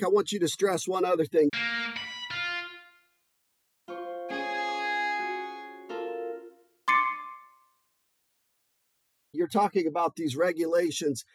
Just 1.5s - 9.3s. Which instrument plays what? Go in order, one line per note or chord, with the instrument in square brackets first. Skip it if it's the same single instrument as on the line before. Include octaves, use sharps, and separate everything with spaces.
[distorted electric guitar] A#3
B5
F4
[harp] F4 C5 C#6
[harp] C#4 [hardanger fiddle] G#4
[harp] D#6
F#4
F4 A4 A#4
[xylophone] C6 D6 A6 C7 C#7 D#7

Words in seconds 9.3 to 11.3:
You're talking about these regulations.